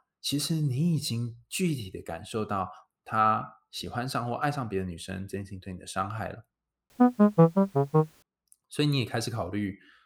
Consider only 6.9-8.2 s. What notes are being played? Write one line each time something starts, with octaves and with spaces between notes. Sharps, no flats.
B3
G#3
E3
G3
C#3
D#3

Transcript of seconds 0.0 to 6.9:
其实你已经具体的感受到他。喜欢上或爱上别的女生这件事情对你的伤害了，